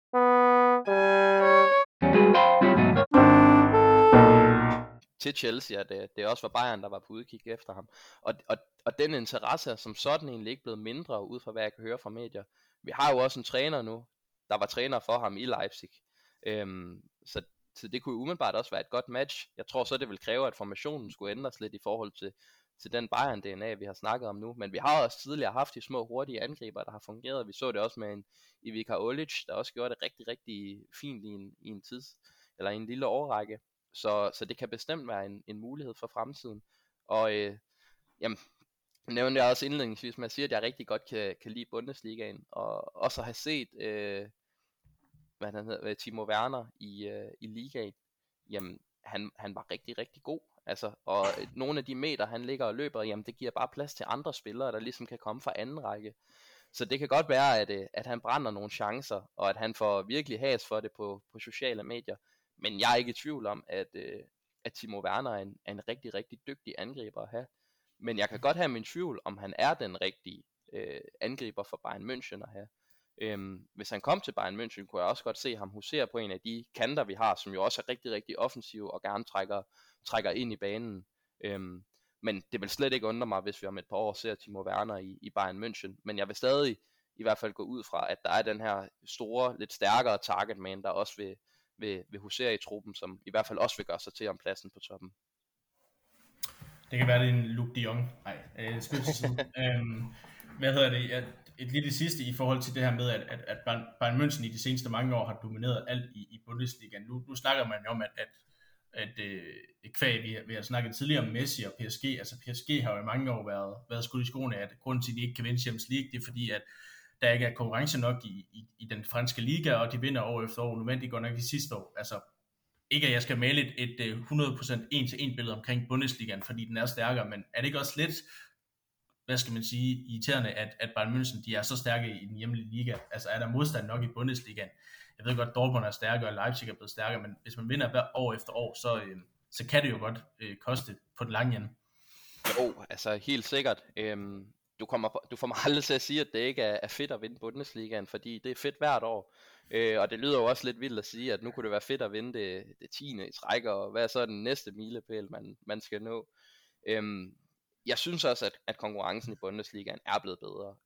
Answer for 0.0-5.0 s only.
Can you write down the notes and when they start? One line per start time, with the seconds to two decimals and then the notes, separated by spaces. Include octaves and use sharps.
0.15 B3
0.88 G3 G#5
1.43 C#5
2.02 E2 G3 C#4
2.14 G3 G#3 F#4 G#4 B4
2.34 C5 F5 G5 B5 C6
2.61 G3 C4 E4 F4 G4 C#5
2.75 E2 G#2 B2 F#3 A3 D#4
2.93 D#2 G#2 A#3 C#5
3.14 G#1 C4 D4
3.73 A4
4.13 B1 A#2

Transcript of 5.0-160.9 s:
til Chelsea, at øh, det også var Bayern, der var på udkig efter ham. Og, og, og den interesse er som sådan egentlig ikke blevet mindre, ud fra hvad jeg kan høre fra medier. Vi har jo også en træner nu, der var træner for ham i Leipzig. Øhm, så så det kunne jo umiddelbart også være et godt match. Jeg tror så, det vil kræve, at formationen skulle ændres lidt i forhold til, til den Bayern DNA, vi har snakket om nu. Men vi har også tidligere haft de små hurtige angriber, der har fungeret. Vi så det også med en Ivica Olic, der også gjorde det rigtig, rigtig fint i en, i en tids, eller i en lille årrække. Så, så det kan bestemt være en, en mulighed for fremtiden. Og øh, jamen, nævnte jeg også indledningsvis, at jeg siger, at jeg rigtig godt kan, kan lide Bundesligaen, og også have set, øh, hvad han hedder, Timo Werner i, øh, i ligaen, jamen han, han var rigtig, rigtig god. Altså, og nogle af de meter, han ligger og løber, jamen det giver bare plads til andre spillere, der ligesom kan komme fra anden række. Så det kan godt være, at, øh, at han brænder nogle chancer, og at han får virkelig has for det på, på sociale medier. Men jeg er ikke i tvivl om, at, øh, at Timo Werner er en, er en rigtig, rigtig dygtig angriber at have. Men jeg kan godt have min tvivl, om han er den rigtige øh, angriber for Bayern München at have. Øhm, hvis han kom til Bayern München, kunne jeg også godt se ham husere på en af de kanter, vi har, som jo også er rigtig, rigtig offensiv og gerne trækker, trækker ind i banen. Øhm, men det vil slet ikke undre mig, hvis vi om et par år ser Timo Werner i, i Bayern München. Men jeg vil stadig i hvert fald gå ud fra, at der er den her store, lidt stærkere target man, der også vil, vil, vil husere i truppen, som i hvert fald også vil gøre sig til om pladsen på toppen. Det kan være, det er en Luke de Jong. Nej, øh, øhm, hvad hedder det? Et, et lille sidste i forhold til det her med, at, at, at Bayern München i de seneste mange år har domineret alt i, i Bundesliga. Nu, nu snakker man jo om, at, at, at øh, kvæg, vi, vi har snakket tidligere om Messi og PSG, altså PSG har jo i mange år været, været skudt i skoene, at grunden til, at de ikke kan vinde Champions League, det er fordi, at der ikke er konkurrence nok i, i, i den franske liga, og de vinder år efter år. Nu vandt de godt nok i sidste år. Altså, ikke at jeg skal male et, et øh, 100% en-til-en billede omkring Bundesligaen, fordi den er stærkere, men er det ikke også lidt, hvad skal man sige, irriterende, at, at Bayern München, de er så stærke i den hjemlige liga? Altså er der modstand nok i Bundesligaen? Jeg ved godt, Dortmund er stærkere, og Leipzig er blevet stærkere, men hvis man vinder hver år efter år, så, øh, så kan det jo godt øh, koste på den lange ende. Jo, altså helt sikkert. Øhm, du, kommer, du får mig aldrig til at sige, at det ikke er, er fedt at vinde Bundesligaen, fordi det er fedt hvert år. Øh, og det lyder jo også lidt vildt at sige, at nu kunne det være fedt at vinde det, det 10. i træk, og hvad er så den næste milepæl, man, man skal nå. Øhm, jeg synes også, at, at konkurrencen i Bundesligaen er blevet bedre.